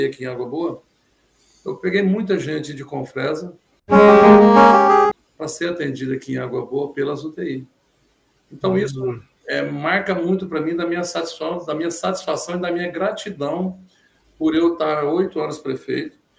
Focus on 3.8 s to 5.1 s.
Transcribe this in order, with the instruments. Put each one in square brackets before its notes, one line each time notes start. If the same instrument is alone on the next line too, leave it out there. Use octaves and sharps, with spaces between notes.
[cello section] G#3 [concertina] C#4
[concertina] G4
A#3
A#3
C#4
G4
G#4